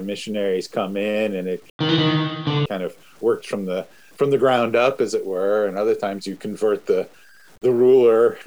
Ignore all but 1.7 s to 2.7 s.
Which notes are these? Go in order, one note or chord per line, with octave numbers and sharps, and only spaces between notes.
D#3
E3
D#3
D3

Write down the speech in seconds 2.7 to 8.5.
kind of works from the from the ground up, as it were, and other times you convert the the ruler,